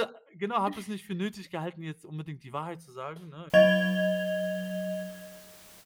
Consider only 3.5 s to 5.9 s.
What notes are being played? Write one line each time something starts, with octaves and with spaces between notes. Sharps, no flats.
F#3 D#5 G#6 F7 G7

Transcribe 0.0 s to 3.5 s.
habe genau, habe es nicht für nötig gehalten, jetzt unbedingt die Wahrheit zu sagen, ne?